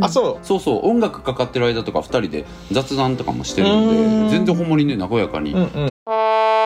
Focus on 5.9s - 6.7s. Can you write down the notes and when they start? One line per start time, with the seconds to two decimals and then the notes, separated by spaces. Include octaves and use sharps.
6.09 A3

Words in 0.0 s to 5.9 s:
あそう。そうそう音楽かかってる間とか2人で雑談とかもしてるうん。んで全然ほんまにね和やかにうんうんうんうん。